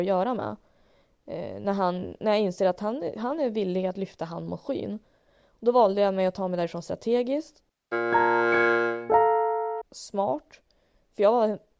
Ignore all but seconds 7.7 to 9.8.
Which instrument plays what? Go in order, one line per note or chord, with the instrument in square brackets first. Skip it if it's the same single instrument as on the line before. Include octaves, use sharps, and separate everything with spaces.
[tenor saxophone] A#2
[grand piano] A5 A#5 G#6
G#6 C#7
A4 F5 A#5